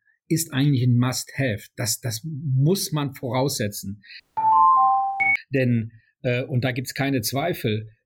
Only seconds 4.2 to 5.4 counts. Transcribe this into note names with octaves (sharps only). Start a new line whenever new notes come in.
A5
C6
G5
C#7